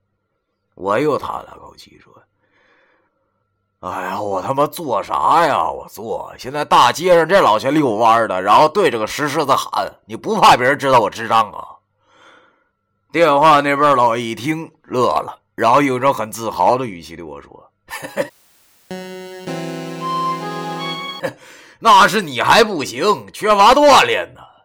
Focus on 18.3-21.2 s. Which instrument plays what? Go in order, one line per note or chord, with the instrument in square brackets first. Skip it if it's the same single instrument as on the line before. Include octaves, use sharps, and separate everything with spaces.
[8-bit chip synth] F#3
E3 F#3 C4
[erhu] C6
G#4
C#6